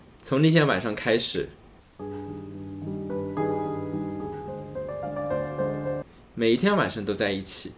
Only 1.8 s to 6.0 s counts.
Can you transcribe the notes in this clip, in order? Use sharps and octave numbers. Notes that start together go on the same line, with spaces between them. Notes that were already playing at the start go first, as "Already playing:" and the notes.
G2 G#4
D#3 G3
G2
D#3 G3
G2 B4
D#3 G3 G#4
G2
D#3 G3
D2 G#4
D3 G#3 C5
D2 C5
D5
D3 G#3 F5
D5
D2 C5
D3 G#3 C5
C5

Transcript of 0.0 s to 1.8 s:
从那天晚上开始，